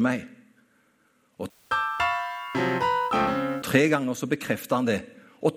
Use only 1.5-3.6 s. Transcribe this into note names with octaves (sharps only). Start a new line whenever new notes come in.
A5 D6 E6 G6
F5 B5 C#6 A6 E7
C3 F3 F#3
B4 A#5 B5
C#2 F3 A3 G5 D#6 E6
C#3 C4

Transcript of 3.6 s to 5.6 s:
Tre ganger så bekrefter han det. Og